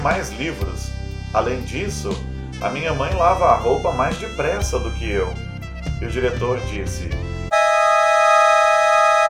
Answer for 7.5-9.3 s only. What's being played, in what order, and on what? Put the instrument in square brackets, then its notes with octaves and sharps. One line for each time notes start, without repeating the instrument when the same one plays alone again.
[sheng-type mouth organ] D#5 E5 G#5 D#6